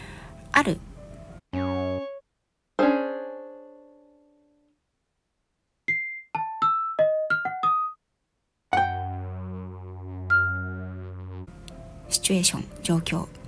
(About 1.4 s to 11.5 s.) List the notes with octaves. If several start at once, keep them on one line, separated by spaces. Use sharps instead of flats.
F#2 C#4 C#5
C#4 D4 E4 G#4 C5
C7
A5
E6
D#5
F6
F#5
D#6
F#2 F#5 G5
F6